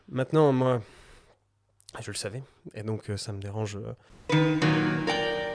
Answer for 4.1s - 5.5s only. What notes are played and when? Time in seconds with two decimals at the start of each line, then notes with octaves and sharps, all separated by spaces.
4.29 D#3 B4
4.62 A#2 D#3 F#3
5.07 A#4 D5 G5